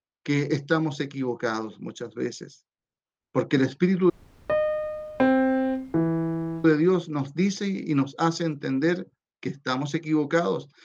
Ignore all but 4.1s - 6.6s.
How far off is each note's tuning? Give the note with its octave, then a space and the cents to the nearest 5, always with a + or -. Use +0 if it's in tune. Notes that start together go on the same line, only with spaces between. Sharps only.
D#5 -30
C4 +5
E3 -5